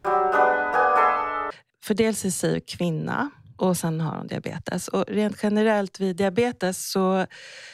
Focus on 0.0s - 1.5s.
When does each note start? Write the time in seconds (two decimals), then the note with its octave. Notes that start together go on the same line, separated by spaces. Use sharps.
0.04 F#3 G3
0.32 G#3 B3 D4 B4
0.73 A#3 B3 G#5
0.96 G#3 A4 E5 C6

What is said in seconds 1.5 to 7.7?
För dels är Siw kvinna och sen har hon diabetes. Och rent generellt vid diabetes så